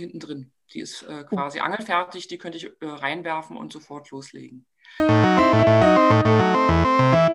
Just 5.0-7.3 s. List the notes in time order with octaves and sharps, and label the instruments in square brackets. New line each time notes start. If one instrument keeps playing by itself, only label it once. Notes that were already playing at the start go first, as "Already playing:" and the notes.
Already playing: [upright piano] D#4 D#5
[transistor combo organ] A2
F#3
[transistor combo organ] C4 [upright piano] E4 E5
[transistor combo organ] A2
[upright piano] E4 E5
[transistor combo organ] A2
[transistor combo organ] F#3 [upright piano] D#4 D#5
[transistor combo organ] C4
A2
[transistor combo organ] A2 [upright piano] A3 A4
[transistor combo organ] F#3
C4
E2
C4
C3
[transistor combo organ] E3 [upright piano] E4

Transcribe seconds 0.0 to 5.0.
hinten drin. Die ist äh, oh. quasi oh. angelfertig, die könnte ich äh, reinwerfen und sofort loslegen.